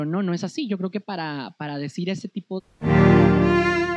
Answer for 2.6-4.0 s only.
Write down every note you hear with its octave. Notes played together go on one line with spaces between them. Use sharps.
D#2 A#2 F#3 D4 F4 G4
F4